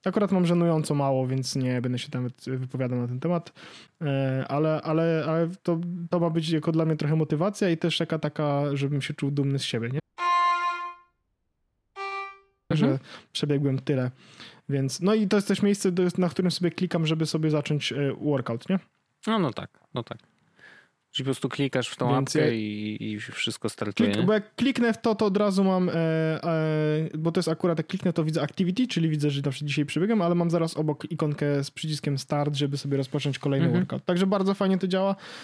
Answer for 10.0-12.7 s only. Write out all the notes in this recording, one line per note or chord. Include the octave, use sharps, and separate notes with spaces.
F4
G4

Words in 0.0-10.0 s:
Akurat mam żenująco mało, więc nie będę się tam wypowiadał na ten temat, E, ale, ale, ale to, to ma być jako dla mnie trochę motywacja i też taka taka, żebym się czuł dumny z siebie, nie?